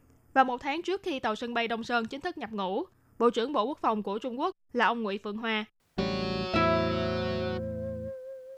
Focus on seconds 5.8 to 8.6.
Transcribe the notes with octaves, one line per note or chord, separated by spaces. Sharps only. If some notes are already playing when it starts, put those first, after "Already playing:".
A1 D2 G3 F#4 C#5
E2 A2 E4 C5 E5